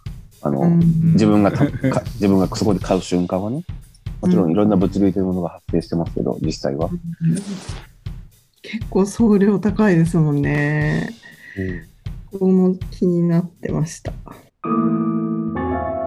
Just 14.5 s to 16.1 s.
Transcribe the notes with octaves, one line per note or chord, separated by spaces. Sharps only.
E3 A3 A#3 E4 D6 D#6
E2 C4 F#4 G#5 C#6 A6
E5 F5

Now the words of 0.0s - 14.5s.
あの、うん自分が自分がそこで買う瞬間はね、もちろんいろんな物流というものが発生してますけど、実際は。結構送料高いですもんね。ここも気になってました。